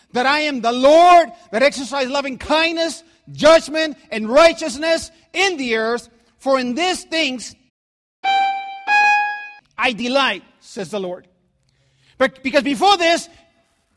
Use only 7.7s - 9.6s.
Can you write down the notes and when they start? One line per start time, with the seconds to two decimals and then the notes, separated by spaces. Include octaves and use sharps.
8.25 G5
8.88 G#5